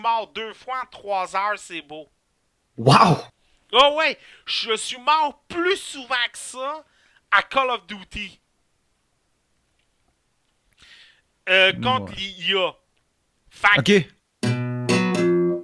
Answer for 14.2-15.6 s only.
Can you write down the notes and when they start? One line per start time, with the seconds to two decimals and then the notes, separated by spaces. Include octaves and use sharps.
14.43 B2
14.89 F#3 B3
15.15 F2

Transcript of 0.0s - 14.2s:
mort deux fois en trois heures, c'est beau. Wow! Oh ouais, je suis mort plus souvent que ça à Call of Duty. Euh, contre Ouais. l'IA. Fait